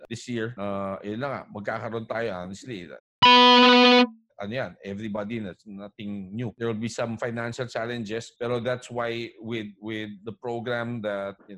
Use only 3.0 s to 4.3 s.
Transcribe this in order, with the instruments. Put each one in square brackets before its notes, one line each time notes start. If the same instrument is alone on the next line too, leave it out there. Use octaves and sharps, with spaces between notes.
[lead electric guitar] B3 B5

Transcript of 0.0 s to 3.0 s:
this year. Uh, yun lang nga, magkakaroon tayo, honestly.